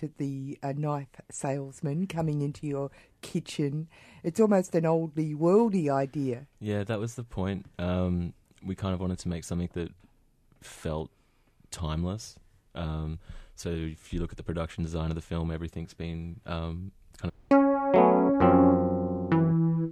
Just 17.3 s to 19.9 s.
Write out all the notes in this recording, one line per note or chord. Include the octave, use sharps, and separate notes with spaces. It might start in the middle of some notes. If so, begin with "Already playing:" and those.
C#4
F#3 A3 B3
F#2 F3 C4
E3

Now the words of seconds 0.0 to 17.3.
of the uh, knife salesman coming into your kitchen. It's almost an oldie worldy idea. Yeah, that was the point. Um, we kind of wanted to make something that felt timeless. Um, so if you look at the production design of the film, everything's been um, kind